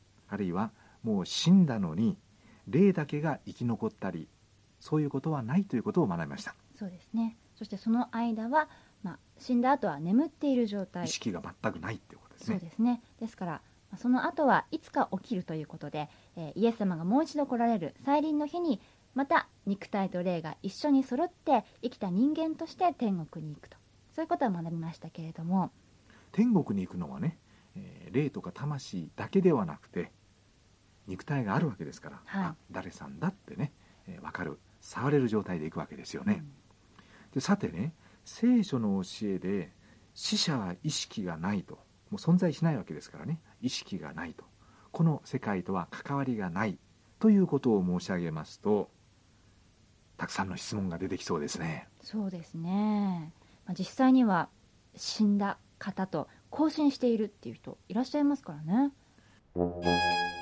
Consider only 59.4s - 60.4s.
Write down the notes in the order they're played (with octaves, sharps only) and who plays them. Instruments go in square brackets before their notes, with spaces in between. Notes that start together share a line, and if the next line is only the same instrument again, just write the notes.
[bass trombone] F2
[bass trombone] F2 [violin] G#5